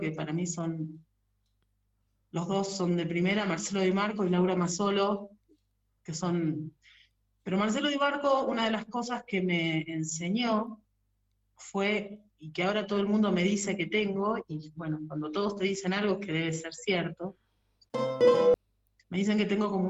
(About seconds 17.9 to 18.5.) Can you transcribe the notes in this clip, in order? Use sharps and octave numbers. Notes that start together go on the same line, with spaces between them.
C3 C5
B4
C5
E3 G3 B4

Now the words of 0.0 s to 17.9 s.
que para mí son, los dos son de primera, Marcelo Di Marco y Laura Mazzolo, que son... Pero Marcelo Di Marco, una de las cosas que me enseñó fue, y que ahora todo el mundo me dice que tengo, y bueno, cuando todos te dicen algo que debe ser cierto,